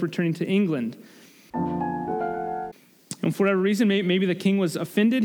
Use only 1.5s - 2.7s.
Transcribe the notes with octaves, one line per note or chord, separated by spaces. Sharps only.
F2 D3 F3 B3 A5
G#5
F3 A3 F4 F#5
F5
F#5
F#5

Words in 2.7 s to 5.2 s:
And for whatever reason, maybe the king was offended.